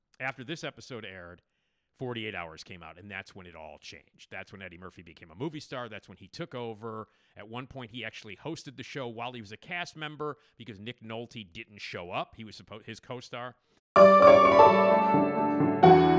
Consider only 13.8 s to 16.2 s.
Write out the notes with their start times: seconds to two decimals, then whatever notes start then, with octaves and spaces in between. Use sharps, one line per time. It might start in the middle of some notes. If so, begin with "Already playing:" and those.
13.96 G3 D5 D6
14.20 C#4 D6
14.27 C#5 C#6
14.43 C#4 C#6
14.52 B5
14.59 A4 A5
14.66 G3
14.90 A3
15.14 D3
15.36 A3
15.60 D3
15.83 E2 F#4 F#5